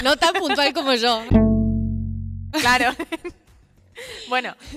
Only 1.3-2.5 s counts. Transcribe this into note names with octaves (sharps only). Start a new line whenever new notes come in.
F#1 A3